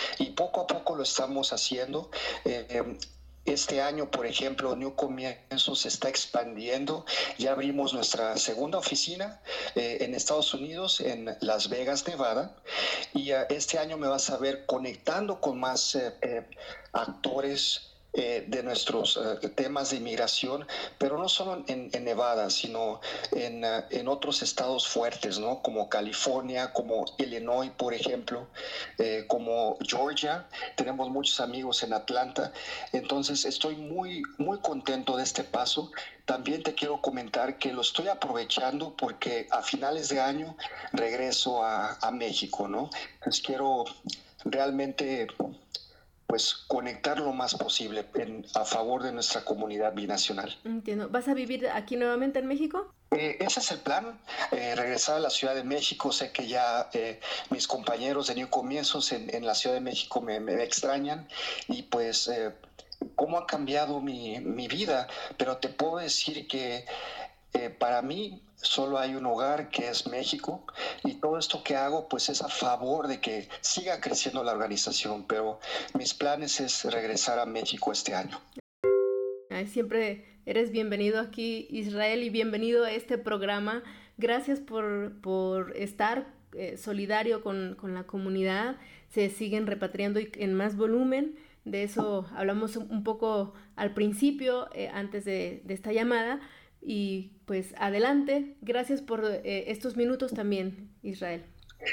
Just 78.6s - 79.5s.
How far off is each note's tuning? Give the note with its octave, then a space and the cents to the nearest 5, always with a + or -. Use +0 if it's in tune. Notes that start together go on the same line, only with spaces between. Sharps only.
G4 +0 B4 +40